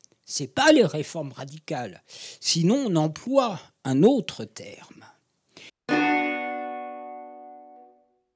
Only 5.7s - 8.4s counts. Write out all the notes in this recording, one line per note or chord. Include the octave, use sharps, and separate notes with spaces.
B3 D4 F#4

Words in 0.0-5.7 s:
C'est pas les réformes radicales. Sinon, on emploie un autre terme.